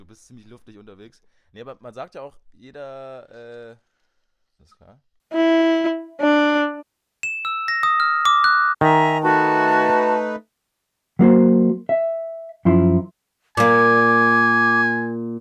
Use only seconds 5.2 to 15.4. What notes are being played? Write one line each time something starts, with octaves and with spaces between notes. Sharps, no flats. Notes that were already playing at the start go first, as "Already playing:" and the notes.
E4
D4
E7
E6
A#6
D#6
F6
D6
F#6
D#3 E5 G#5 A#5
A3 D#4 F#4 B4 A5
F#3 A#3 F#4 C5
E5
F#2 F3 E4 C6
A#2 A#3 G#5 D6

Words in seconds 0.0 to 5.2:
Du bist ziemlich luftig unterwegs. Nee, aber man sagt ja auch, jeder. Äh, ist klar.